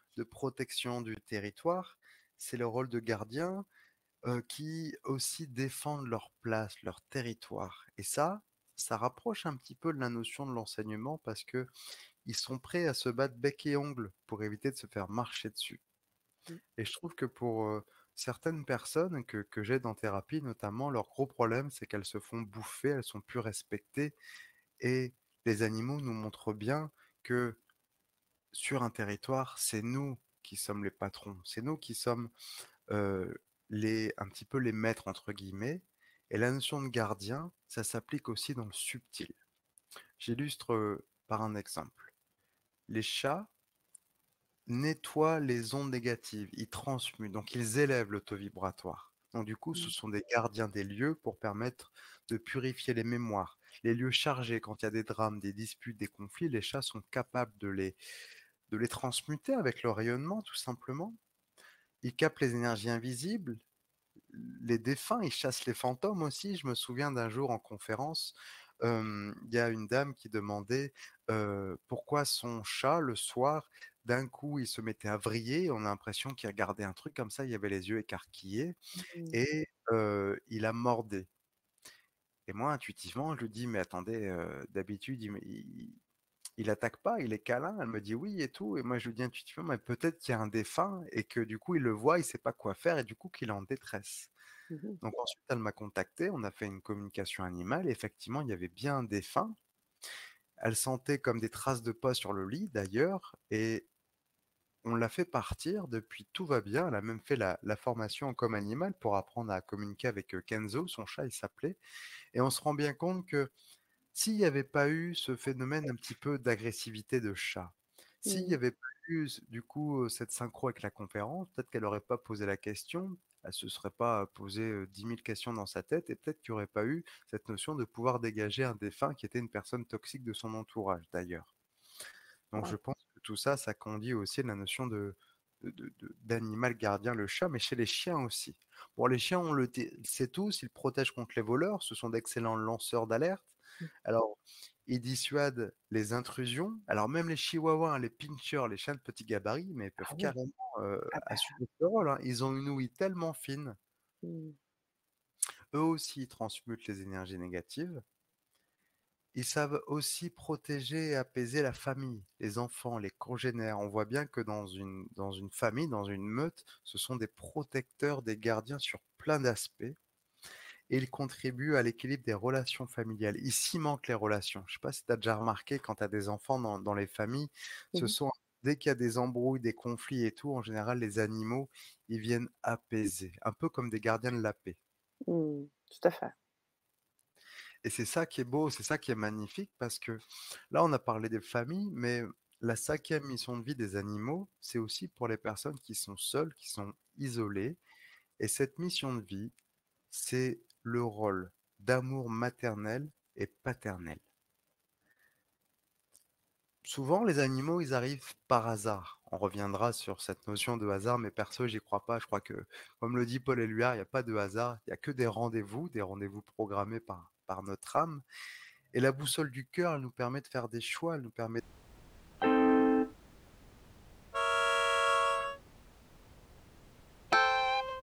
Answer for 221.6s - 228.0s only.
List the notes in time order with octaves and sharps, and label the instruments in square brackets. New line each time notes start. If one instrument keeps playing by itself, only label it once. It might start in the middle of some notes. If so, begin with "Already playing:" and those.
[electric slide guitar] C4 D#4 A4 C5 G5
[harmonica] A#4 C#5 E5
[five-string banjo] A4 [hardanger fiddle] C5 [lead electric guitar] G5 [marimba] G6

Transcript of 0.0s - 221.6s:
de, protection du territoire. C'est le rôle de gardien euh, qui aussi défendent leur place, leur territoire. Et ça, ça rapproche un petit peu de la notion de l'enseignement parce que ils sont prêts à se battre bec et ongle pour éviter de se faire marcher dessus. Mmh. Et je trouve que pour euh, certaines personnes que, que j'aide en thérapie, notamment, leur gros problème, c'est qu'elles se font bouffer, elles sont plus respectées. Et les animaux nous montrent bien que sur un territoire, c'est nous qui sommes les patrons, c'est nous qui sommes euh, les, un petit peu les maîtres, entre guillemets. Et la notion de gardien, ça s'applique aussi dans le subtil. J'illustre euh, par un exemple. Les chats nettoient les ondes négatives, ils transmutent, donc ils élèvent l'auto-vibratoire. Donc du coup, ce sont des gardiens des lieux pour permettre de purifier les mémoires. Les lieux chargés, quand il y a des drames, des disputes, des conflits, les chats sont capables de les, de les transmuter avec leur rayonnement, tout simplement. Ils captent les énergies invisibles, les défunts, ils chassent les fantômes aussi. Je me souviens d'un jour en conférence, il y a une dame qui demandait pourquoi son chat, le soir, d'un coup, il se mettait à vriller. On a l'impression qu'il regardait un truc comme ça, il avait les yeux écarquillés mmh. et il a mordé. Et moi, intuitivement, je lui dis, mais attendez, d'habitude, il, il attaque pas, il est câlin. Elle me dit oui et tout. Et moi, je lui dis intuitivement, mais peut-être qu'il y a un défunt et que du coup, il le voit, il sait pas quoi faire et du coup, qu'il est en détresse. Mmh Donc ensuite, elle m'a contacté, on a fait une communication animale. effectivement, il y avait bien un défunt. Elle sentait comme des traces de pas sur le lit d'ailleurs et on l'a fait partir. Depuis, tout va bien. Elle a même fait la, la formation comme animal pour apprendre à communiquer avec euh, Kenzo, son chat, il s'appelait. Et on se rend bien compte que s'il n'y avait pas eu ce phénomène un petit peu d'agressivité de chat, s'il n'y mmh. avait pas eu du coup cette synchro avec la conférence, peut-être qu'elle n'aurait pas posé la question, elle se serait pas posé 10 000 questions dans sa tête et peut-être qu'il n'y aurait pas eu cette notion de pouvoir dégager un défunt qui était une personne toxique de son entourage d'ailleurs. Donc je pense que tout ça, ça conduit aussi à la notion de, d'animal gardien, le chat, mais chez les chiens aussi. Bon, les chiens, on le sait tous, ils protègent contre les voleurs, ce sont d'excellents lanceurs d'alerte, alors, ils dissuadent les intrusions. Alors, même les chihuahuas, les pinchers, les chiens de petit gabarit, mais peuvent ah carrément euh, ah bah. assumer ce rôle. Hein. Ils ont une ouïe tellement fine. Mmh. Eux aussi, ils transmutent les énergies négatives. Ils savent aussi protéger et apaiser la famille, les enfants, les congénères. On voit bien que dans une, dans une famille, dans une meute, ce sont des protecteurs, des gardiens sur plein d'aspects et il contribue à l'équilibre des relations familiales. Il cimente les relations. Je ne sais pas si tu as déjà remarqué quand tu as des enfants dans, les familles, ce sont dès qu'il y a des embrouilles, des conflits et tout, en général, les animaux, ils viennent apaiser, un peu comme des gardiens de la paix. Mmh, tout à fait. Et c'est ça qui est beau, c'est ça qui est magnifique, parce que là, on a parlé des familles, mais la cinquième mission de vie des animaux, c'est aussi pour les personnes qui sont seules, qui sont isolées. Et cette mission de vie, c'est le rôle d'amour maternel et paternel. Souvent, les animaux, ils arrivent par hasard. On reviendra sur cette notion de hasard, mais perso, j'y crois pas. Je crois que, comme le dit Paul Éluard, il n'y a pas de hasard, il n'y a que des rendez-vous, des rendez-vous programmés par, notre âme. Et la boussole du cœur, elle nous permet de faire des choix, elle nous permet